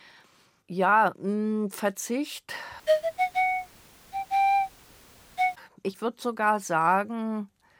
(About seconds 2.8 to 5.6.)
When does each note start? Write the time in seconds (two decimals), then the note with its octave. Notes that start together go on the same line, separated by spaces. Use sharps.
2.87 D#5
3.03 E5
3.18 F#5
3.35 F#5
4.13 G5
4.30 G5
5.38 F#5